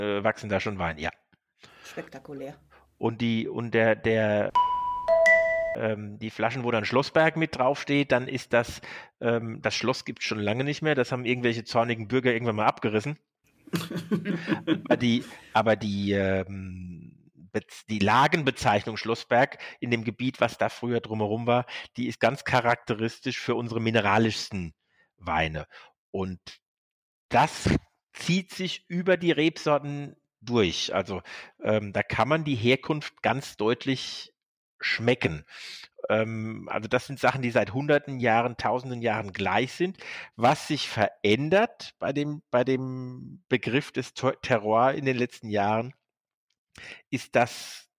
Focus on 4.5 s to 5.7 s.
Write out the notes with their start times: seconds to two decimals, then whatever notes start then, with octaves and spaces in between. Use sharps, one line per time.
4.55 B5
5.08 E5
5.26 B6